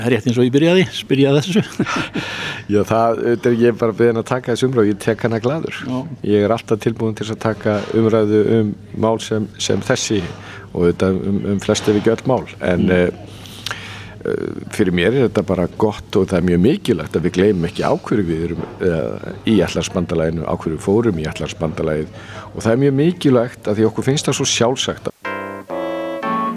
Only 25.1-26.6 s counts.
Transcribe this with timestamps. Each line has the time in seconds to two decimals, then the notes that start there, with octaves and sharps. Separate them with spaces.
25.25 G2 E4 A#4 C5
25.70 F2 E4 C#5
26.23 A2 F3 G#3 A#3 C#4 A4 G5 C#6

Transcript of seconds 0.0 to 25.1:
rétt eins og ég byrjaði spyrjaði þessu Já, það er ég bara beðin að taka þessu umræðu ég tek hana gladur Já. ég er alltaf tilbúin til að taka umræðu um mál sem, sem þessi og þetta um, um flest ef ekki öll mál en mm. uh, fyrir mér er þetta bara gott og það er mjög mikilvægt að við gleymum ekki ákverju við erum uh, í allarsbandalæginu, ákverju fórum í allarsbandalægið og það er mjög mikilvægt að því okkur finnst það svo sjálfsagt